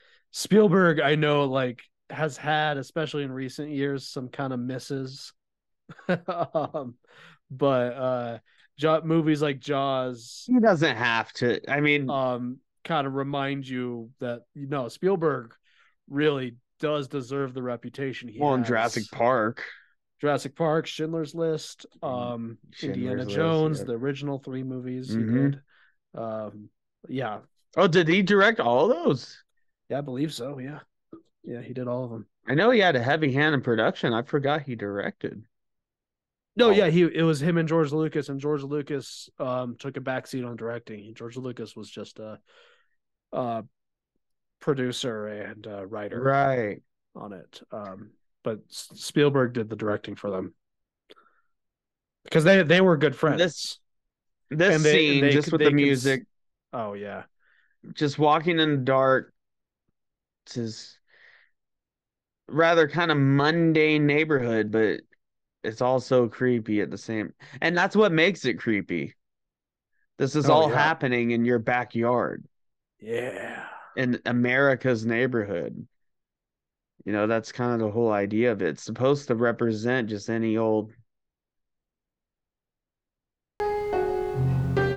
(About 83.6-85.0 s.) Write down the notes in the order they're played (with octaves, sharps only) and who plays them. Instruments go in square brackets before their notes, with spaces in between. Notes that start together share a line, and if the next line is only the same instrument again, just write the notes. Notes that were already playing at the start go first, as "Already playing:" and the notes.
Already playing: [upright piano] G#4
F#4
[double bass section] E2 C3 F3
[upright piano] G4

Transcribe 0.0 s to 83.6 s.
Spielberg, I know, like has had, especially in recent years, some kind of misses. um, but uh, Jaw- movies like Jaws, He doesn't have to. I mean, um, kind of remind you that you know Spielberg really does deserve the reputation he well, in has. Jurassic Park. Jurassic Park, Schindler's List, um, Schindler's Indiana List, Jones, yeah. the original three movies Mhm. he did. Um, yeah, Oh, did he direct all those? yeah, I believe so. Yeah, yeah, he did all of them. I know he had a heavy hand in production. I forgot he directed. No, yeah, he it was him and George Lucas, and George Lucas um took a backseat on directing. George Lucas was just a, uh producer and uh, writer Right. on it. Um, but Spielberg did the directing for them because they they were good friends. This- This they- scene, they just could- with they the music, oh yeah, just walking in the dark, it's his rather kind of mundane neighborhood, but it's also creepy at the same. And that's what makes it creepy. This is Oh, all yeah. happening in your backyard yeah, in America's neighborhood. You know, that's kind of the whole idea of it. It's supposed to represent just any old